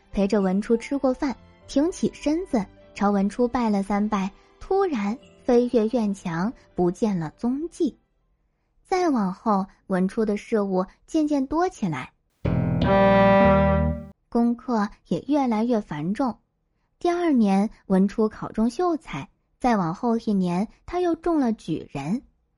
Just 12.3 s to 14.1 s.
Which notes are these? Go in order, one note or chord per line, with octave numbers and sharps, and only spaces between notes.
E1 G#2 C3
A#1 G3
D#2 A#3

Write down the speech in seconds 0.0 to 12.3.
陪着文初吃过饭，挺起身子朝文初拜了三拜，突然。飞越院墙，不见了踪迹。再往后，文初的事物渐渐多起来，